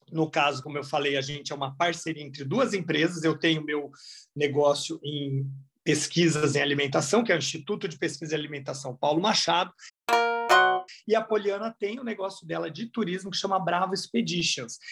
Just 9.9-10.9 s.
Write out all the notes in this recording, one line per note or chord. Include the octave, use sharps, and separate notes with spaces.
A#3 A#4
B2 F#3 F#5 C6